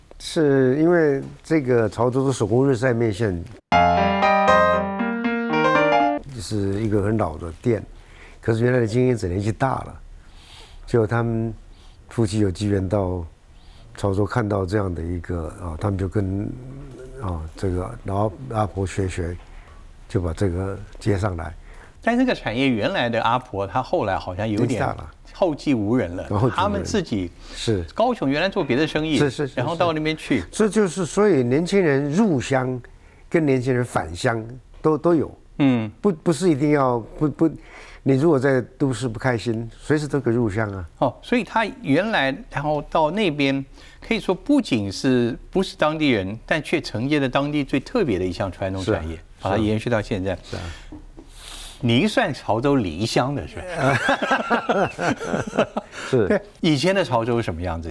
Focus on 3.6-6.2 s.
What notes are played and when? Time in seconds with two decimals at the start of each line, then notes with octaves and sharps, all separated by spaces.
3.72 F2 F5 G#5
3.97 G3
4.22 G3 D#5 G5
4.47 F2 C5 D#5
4.73 G3
4.99 A#3
5.24 A#3
5.50 D#3 A#4
5.64 C5
5.75 D4 A#4 D5
5.92 F5 G#5
6.00 D4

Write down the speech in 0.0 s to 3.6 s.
是因为这个潮州的手工日晒面线